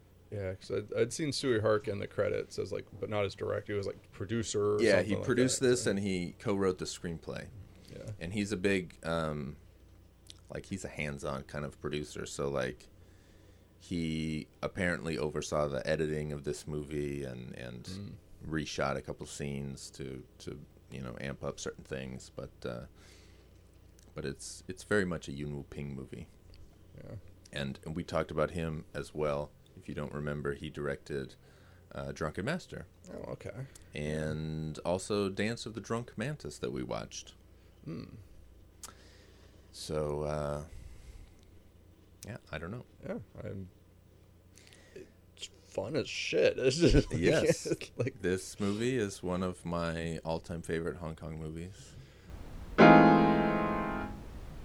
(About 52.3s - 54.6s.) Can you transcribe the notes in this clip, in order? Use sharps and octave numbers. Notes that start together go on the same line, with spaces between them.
E3 G#3 A3 C4 D#4 F4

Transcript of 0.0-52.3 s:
Yeah, because I'd, I'd seen Tsui Hark in the credits as like, but not as director. He was like producer. Or Yeah, he produced this and he co-wrote the screenplay. Yeah. and he's a big um like he's a hands-on kind of producer so like he apparently oversaw the editing of this movie and and reshot a couple scenes to to you know amp up certain things but uh but it's it's very much a Yuen Woo-ping movie Yeah. and, and we talked about him as well if you don't remember he directed uh, Drunken Master Oh, okay. and also Dance of the Drunk Mantis that we watched. Hmm. So, uh, yeah, I don't know. Yeah, I'm. It's fun as shit. Yes, like this movie is one of my all-time favorite Hong Kong movies.